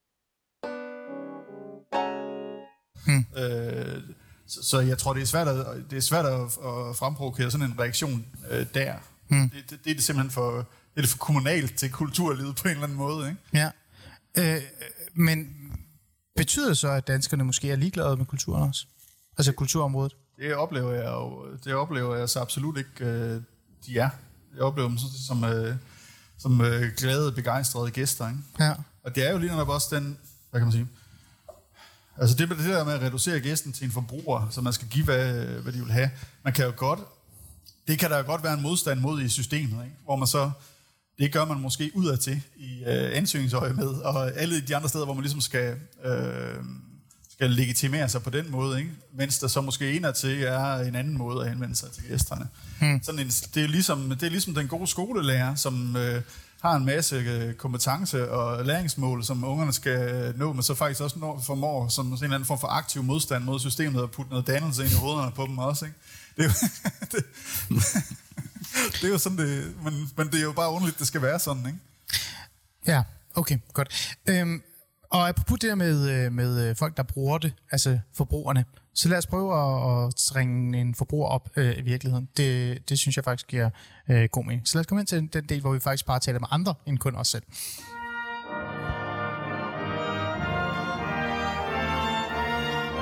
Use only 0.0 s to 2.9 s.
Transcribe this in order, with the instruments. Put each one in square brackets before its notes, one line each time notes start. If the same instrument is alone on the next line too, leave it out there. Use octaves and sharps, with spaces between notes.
[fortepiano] B3 [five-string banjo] D4
[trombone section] D#3 G3 C#4
C#3 G3 G#3
[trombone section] C#3 G#3 F#4 [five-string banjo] C#4 A4 F#5 [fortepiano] G#5 A#5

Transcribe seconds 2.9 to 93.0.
Hmm. Øh, så, så jeg tror, det er svært at, det er svært at, at fremprovokere sådan en reaktion øh, der. Hmm. Det, det, det er det simpelthen for, det er det for kommunalt til kulturlivet på en eller anden måde. Ikke? Ja. Øh, men betyder det så, at danskerne måske er ligeglade med kulturen også? Altså kulturområdet? Det oplever jeg jo, det oplever jeg så absolut ikke, øh, de er. Jeg oplever dem som, øh, som øh, glade, begejstrede gæster. Ikke? Ja. Og det er jo lige netop også den, hvad kan man sige, altså det, det der med at reducere gæsten til en forbruger, så man skal give, hvad, hvad de vil have. Man kan jo godt, det kan der jo godt være en modstand mod i systemet, ikke? hvor man så, det gør man måske udad til i øh, ansøgningsøje med, og alle de andre steder, hvor man ligesom skal... Øh, skal legitimere sig på den måde, ikke? mens der så måske en til er en anden måde at henvende sig til gæsterne. Hmm. Sådan en, det, er ligesom, det er ligesom den gode skolelærer, som øh, har en masse øh, kompetence og læringsmål, som ungerne skal øh, nå, men så faktisk også når, formår som en eller anden form for aktiv modstand mod systemet og putte noget dannelse ind i hovederne på dem også. Ikke? Det, er jo, det, det er jo sådan, det, men, men det er jo bare underligt, det skal være sådan, ikke? Ja, okay, godt. Øhm, og apropos det der med, øh, med øh, folk, der bruger det, altså forbrugerne, så lad os prøve at, at ringe en forbruger op øh, i virkeligheden. Det, det synes jeg faktisk giver øh, god mening. Så lad os komme ind til den del, hvor vi faktisk bare taler med andre end kun os selv.